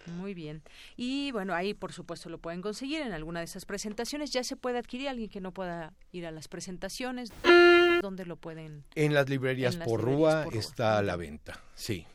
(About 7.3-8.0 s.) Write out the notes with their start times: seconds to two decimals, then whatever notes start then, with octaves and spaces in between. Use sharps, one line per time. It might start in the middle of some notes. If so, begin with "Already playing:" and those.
7.45 F4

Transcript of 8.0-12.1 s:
¿Dónde lo pueden? En las librerías, Porrúa, está a la venta, sí.